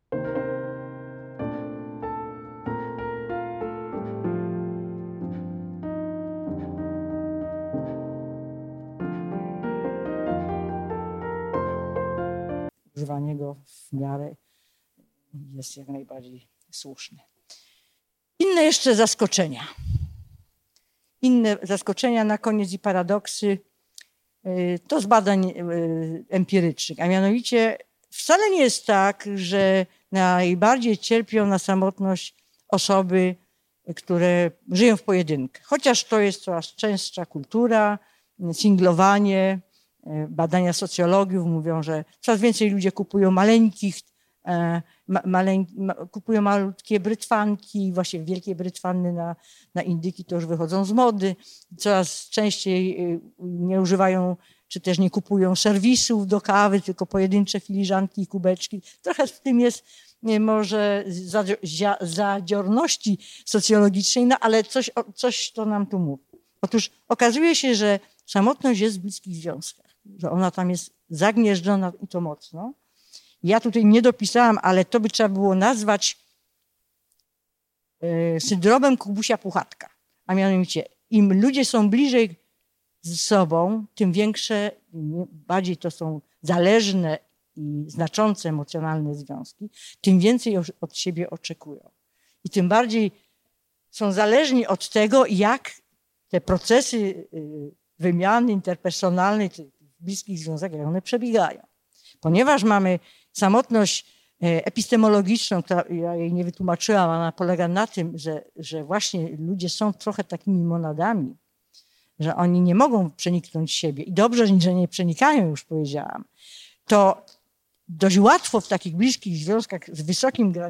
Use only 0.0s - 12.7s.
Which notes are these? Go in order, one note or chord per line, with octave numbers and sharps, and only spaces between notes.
C3 D#3 A#3 C5
A#4
C4 C5
A#2 A3 C4 D4 D5
A4 A5
A#2 A3 C4 A#4 A#5
A#4 A#5
F4 F5
A3 A4
A2 G3 A3 C4 G4
F3 F4
G2 F3 C4
D#4
F2 D3 G3 C4
D#4
D#4
D#4
C3 D#3 A3 C4
D3 F3 A3 C4 F4
G3 G4
A#3 A#4
C4 C5
D#4 D#5
F2 D#3 A#3 F4 F5
G4 G5
G4 G5
A4 A5
A#4 A#5
F2 C3 F3 A3 C5 C6
C5 C6
F4 F5
D4 D5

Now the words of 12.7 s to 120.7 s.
używanie go w miarę jest jak najbardziej słuszne. Inne jeszcze zaskoczenia. Inne zaskoczenia na koniec i paradoksy Y, to z badań y, empirycznych, a mianowicie wcale nie jest tak, że najbardziej cierpią na samotność osoby, które żyją w pojedynkę. Chociaż to jest coraz częstsza kultura, singlowanie, y, badania socjologiów mówią, że coraz więcej ludzie kupują maleńkich, maleńki, kupują malutkie brytwanki, właśnie wielkie brytwanny na, na indyki to już wychodzą z mody. Coraz częściej y, nie używają czy też nie kupują serwisów do kawy, tylko pojedyncze filiżanki i kubeczki. Trochę w tym jest nie, może zadziorności socjologicznej, no ale coś, coś to nam tu mówi. Otóż okazuje się, że samotność jest w bliskich związkach, że ona tam jest zagnieżdżona i to mocno. Ja tutaj nie dopisałam, ale to by trzeba było nazwać e, syndromem Kubusia Puchatka. A mianowicie, im ludzie są bliżej ze sobą, tym większe, bardziej to są zależne i znaczące emocjonalne związki, tym więcej od siebie oczekują. I tym bardziej są zależni od tego, jak te procesy y, wymiany interpersonalnej bliskich związkach, jak one przebiegają. Ponieważ mamy samotność e, epistemologiczną, która ja jej nie wytłumaczyłam, ona polega na tym, że, że właśnie ludzie są trochę takimi monadami, że oni nie mogą przeniknąć siebie. I dobrze, że nie przenikają, już powiedziałam, to dość łatwo w takich bliskich związkach z wysokim